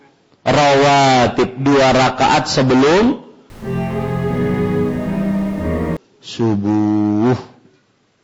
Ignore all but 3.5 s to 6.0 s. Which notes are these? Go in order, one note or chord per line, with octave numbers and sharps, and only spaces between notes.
F2 C3 F3 A3 G4
G#4
G#2 D#3 F#3 B3
C3 E3 G3 D#4
E2 C#3 F3 A#3 D#4